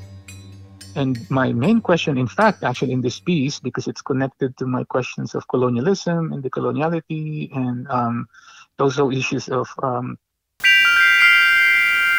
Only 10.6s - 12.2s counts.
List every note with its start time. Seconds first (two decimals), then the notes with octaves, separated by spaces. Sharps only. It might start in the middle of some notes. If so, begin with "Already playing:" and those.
10.64 G6 B6 D7 F7
10.85 F6
10.96 G6 C7
11.19 F6 C7 D7